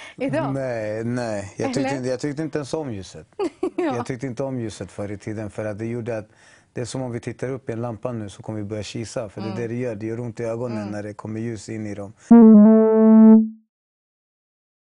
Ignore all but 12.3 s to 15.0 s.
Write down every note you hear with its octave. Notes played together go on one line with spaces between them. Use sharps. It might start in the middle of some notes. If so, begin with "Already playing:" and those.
A#3
A3
G#3
A3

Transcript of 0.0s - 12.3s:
idag? Nej, nej. Jag tyckte, Eller? jag tyckte inte ens om ljuset. Jag tyckte inte om ljuset förr i tiden för att det gjorde att det är som om vi tittar upp i en lampa nu så kommer vi börja kisa. För det är det det gör. Det gör ont i ögonen när det kommer ljus in i dem.